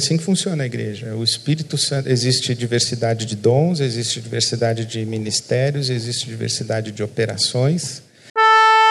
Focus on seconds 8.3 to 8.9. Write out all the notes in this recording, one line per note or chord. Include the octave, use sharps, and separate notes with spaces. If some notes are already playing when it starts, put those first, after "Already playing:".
A4